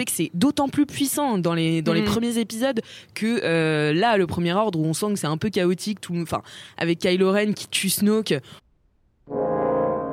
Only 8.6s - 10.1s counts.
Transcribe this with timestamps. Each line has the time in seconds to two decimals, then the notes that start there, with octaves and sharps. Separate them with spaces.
9.30 A1 D#2 C#3 G#3 A#3 C5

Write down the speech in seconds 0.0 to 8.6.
fait que c'est d'autant plus puissant dans les dans les Mm. premiers épisodes que là, le premier ordre où on sent que c'est un peu chaotique, tout, enfin, avec Kylo Ren qui tue Snoke.